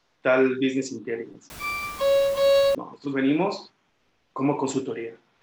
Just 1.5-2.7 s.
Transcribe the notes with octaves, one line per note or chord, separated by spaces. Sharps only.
D6
C#5
C#5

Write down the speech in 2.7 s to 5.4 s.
No, nosotros venimos como consultoría.